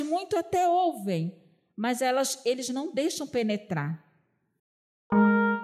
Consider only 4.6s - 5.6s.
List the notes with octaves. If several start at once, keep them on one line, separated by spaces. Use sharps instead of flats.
G#3 A#4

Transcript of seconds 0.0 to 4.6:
muito até ouvem, mas elas, eles não deixam penetrar.